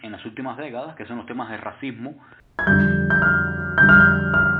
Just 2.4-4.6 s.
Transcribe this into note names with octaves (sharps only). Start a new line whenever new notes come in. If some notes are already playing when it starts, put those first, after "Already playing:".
G#6
F2 D3 G3 G6
G6
F6
F2 D3 G3 G6
F6
G6
F6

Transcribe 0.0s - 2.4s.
en las últimas décadas, que son los temas de racismo